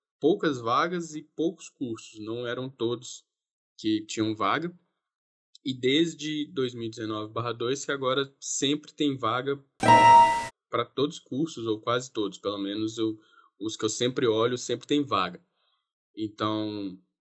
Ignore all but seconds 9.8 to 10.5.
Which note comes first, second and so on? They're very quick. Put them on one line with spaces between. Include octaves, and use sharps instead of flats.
G5 E5 A#5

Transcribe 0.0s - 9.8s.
poucas vagas e poucos cursos, não eram todos que tinham vaga. E desde 2019/2 que agora sempre tem vaga